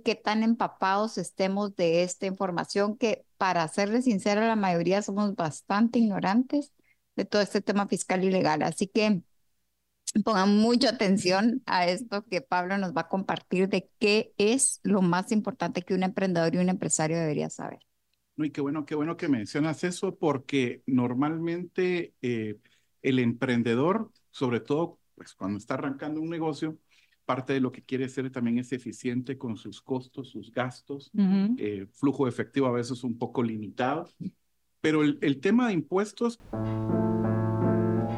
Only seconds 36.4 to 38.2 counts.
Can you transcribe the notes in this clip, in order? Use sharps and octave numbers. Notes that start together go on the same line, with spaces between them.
A2
F3 A3
A2
F3 A3
A#2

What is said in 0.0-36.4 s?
qué tan empapados estemos de esta información que, para serles sincera, la mayoría somos bastante ignorantes de todo este tema fiscal y legal. Así que pongan mucha atención a esto que Pablo nos va a compartir de qué es lo más importante que un emprendedor y un empresario debería saber. No, y qué bueno, qué bueno que mencionas eso, porque normalmente eh, el emprendedor, sobre todo pues, cuando está arrancando un negocio, parte de lo que quiere ser también es eficiente con sus costos, sus gastos, eh, flujo efectivo a veces un poco limitado. Pero el, tema de impuestos